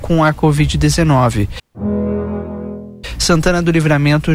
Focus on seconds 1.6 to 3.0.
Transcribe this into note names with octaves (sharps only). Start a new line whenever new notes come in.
E2 B2 G#3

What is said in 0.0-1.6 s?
com a Covid-19.